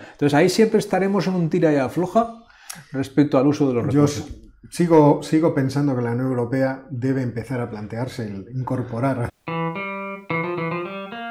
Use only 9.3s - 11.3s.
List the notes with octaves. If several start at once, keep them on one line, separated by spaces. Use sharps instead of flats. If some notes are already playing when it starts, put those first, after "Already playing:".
E3
G3
E3
F3
E3
F3
G3
A#3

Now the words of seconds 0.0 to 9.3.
Entonces ahí siempre estaremos en un tira y afloja respecto al uso de los recursos. Yo sigo, sigo pensando que la Unión Europea debe empezar a plantearse el incorporar a